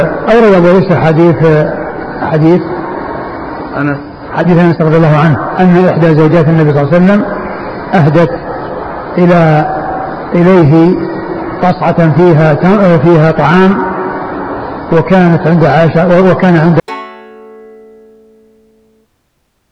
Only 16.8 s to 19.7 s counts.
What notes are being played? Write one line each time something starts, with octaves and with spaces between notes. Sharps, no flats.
A3 C#4 F#4 A4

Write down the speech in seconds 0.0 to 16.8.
أورد أبو عيسى حديث حديث؟ أنس حديث أنس رضي الله عنه أن إحدى زوجات النبي صلى الله عليه وسلم أهدت إلى إليه قصعة فيها فيها طعام وكانت عند عائشة وكان عند